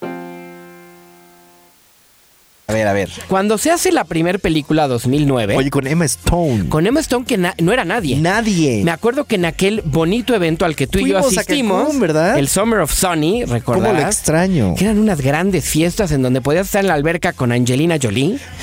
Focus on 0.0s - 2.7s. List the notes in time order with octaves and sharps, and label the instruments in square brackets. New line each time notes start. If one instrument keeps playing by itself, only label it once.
[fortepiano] F3 C4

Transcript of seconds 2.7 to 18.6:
A ver, a ver. Cuando se hace la primera película 2009, Oye, con Emma Stone. con Emma Stone que no era nadie. Nadie. Me acuerdo que en aquel bonito evento al que tú y yo asistimos, Cancún, ¿verdad? el Summer of Sunny, ¿Cómo lo recordarás, extraño? que eran unas grandes fiestas en donde podías estar en la alberca con Angelina Jolie,